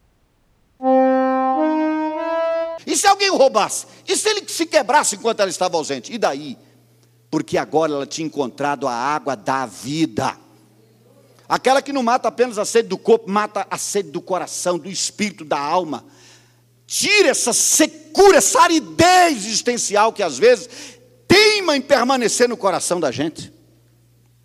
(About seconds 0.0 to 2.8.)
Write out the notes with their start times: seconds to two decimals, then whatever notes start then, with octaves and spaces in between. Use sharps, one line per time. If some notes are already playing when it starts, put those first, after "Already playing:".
0.82 C4
1.56 D#4
2.15 E4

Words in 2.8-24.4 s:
E se alguém o roubasse? E se ele se quebrasse enquanto ela estava ausente? E daí? Porque agora ela tinha encontrado a água da vida. Aquela que não mata apenas a sede do corpo, mata a sede do coração, do espírito, da alma. Tira essa secura, essa aridez existencial que às vezes teima em permanecer no coração da gente.